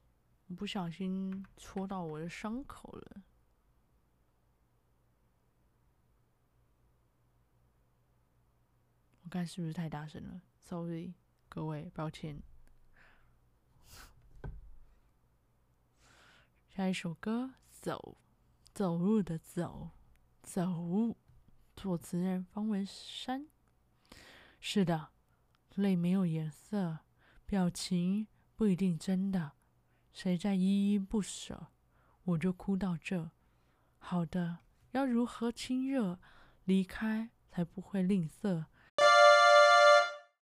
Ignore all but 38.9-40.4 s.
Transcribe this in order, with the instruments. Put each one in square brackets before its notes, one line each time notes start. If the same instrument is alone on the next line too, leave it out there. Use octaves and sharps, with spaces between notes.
[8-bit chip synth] D5 F5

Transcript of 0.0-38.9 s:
我不小心戳到我的伤口了。我刚是不是太大声了？Sorry，各位，抱歉。下一首歌，走。走路的走，走。作词人方文山。是的，泪没有颜色，表情不一定真的。谁在依依不舍，我就哭到这。好的，要如何亲热？离开才不会吝啬。